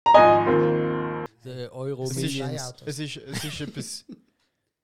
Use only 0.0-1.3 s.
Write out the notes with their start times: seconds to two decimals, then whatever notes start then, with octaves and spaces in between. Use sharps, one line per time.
0.06 A#5
0.14 G#1 G#2 F3 D#5 G#5
0.46 D#2 D#3 C4 F4